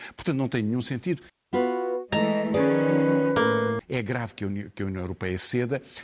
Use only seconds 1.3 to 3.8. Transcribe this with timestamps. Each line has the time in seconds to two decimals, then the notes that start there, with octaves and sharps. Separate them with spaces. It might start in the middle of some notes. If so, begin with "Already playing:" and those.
1.53 B3 F4 F#4 B4
2.12 E3 G#3 A3 A4 D#5 A#5
2.54 D#3 F3 C#4 G#4 B4 D5
3.36 A2 A#3